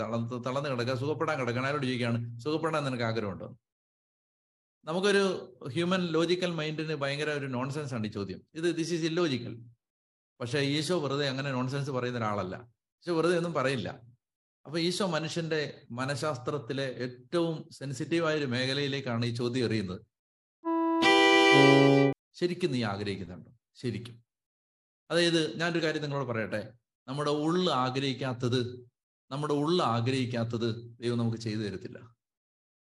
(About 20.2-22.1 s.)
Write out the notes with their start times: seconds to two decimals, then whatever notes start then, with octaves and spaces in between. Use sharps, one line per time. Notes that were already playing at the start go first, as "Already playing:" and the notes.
20.66 E4
21.02 G4 B4
21.54 C#3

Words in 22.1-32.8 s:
ശരിക്കും നീ ആഗ്രഹിക്കുന്നുണ്ടോ? ശരിക്കും. അതായത് ഞാനൊരു കാര്യം നിങ്ങളോട് പറയട്ടെ. നമ്മുടെ ഉള്ള് ആഗ്രഹിക്കാത്തത് നമ്മുടെ ഉള്ള് ആഗ്രഹിക്കാത്തത് ദൈവം നമുക്ക് ചെയ്തു തരത്തില്ല.